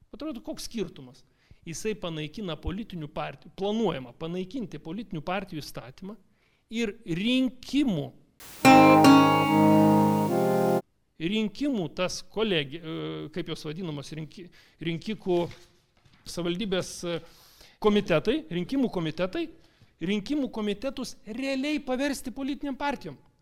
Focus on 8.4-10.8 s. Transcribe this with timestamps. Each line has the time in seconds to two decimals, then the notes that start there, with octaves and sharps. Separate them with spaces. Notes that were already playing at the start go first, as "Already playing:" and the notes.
8.64 G#2 D#3 G#3 C4 D#4
9.04 C#4
9.45 G#2 D#3 G#3 D#4
10.26 C3 F3 G#3 C4 F4